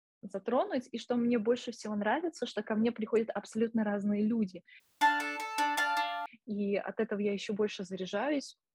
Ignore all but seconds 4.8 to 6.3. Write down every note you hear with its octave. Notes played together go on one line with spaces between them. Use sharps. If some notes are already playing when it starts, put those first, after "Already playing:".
D4 F5 A5
A4
A4
D4
D4 F5 A5
D4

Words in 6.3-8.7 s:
и от этого я еще больше заряжаюсь,